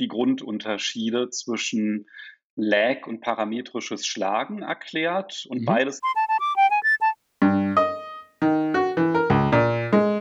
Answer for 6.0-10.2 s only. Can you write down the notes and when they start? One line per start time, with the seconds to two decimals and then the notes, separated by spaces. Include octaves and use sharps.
6.03 C6
6.16 A5
6.28 A5
6.40 D6
6.56 G5
6.70 G#5
6.83 A6
7.01 A5
7.42 G2
7.77 D#5
8.42 D#3
8.74 F#4
8.97 E3
9.15 A#4
9.30 C#2
9.52 A#2
9.93 G#3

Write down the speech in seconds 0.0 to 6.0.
die Grundunterschiede zwischen Lag und parametrisches Schlagen erklärt und mhm. beides